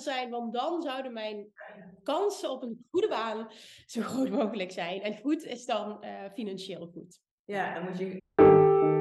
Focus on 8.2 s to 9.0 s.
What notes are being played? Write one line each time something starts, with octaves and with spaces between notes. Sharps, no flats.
G#1 G2 D#3 G4 A4
D#3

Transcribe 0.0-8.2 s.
zijn, want dan zouden mijn kansen op een goede baan zo groot mogelijk zijn. En goed is dan uh, financieel goed. Ja, dan moet je,